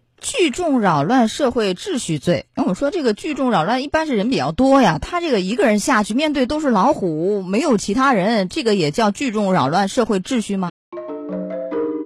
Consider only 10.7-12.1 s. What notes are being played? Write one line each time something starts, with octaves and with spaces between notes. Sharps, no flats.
F4 D#5
D4 A4
F#3 C5 D#5
C5 E5
D4 D#4 G4 G#4 A#4